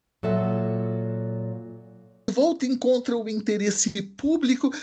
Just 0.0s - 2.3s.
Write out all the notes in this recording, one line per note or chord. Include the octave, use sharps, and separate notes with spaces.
A#2 F#3 A4 E5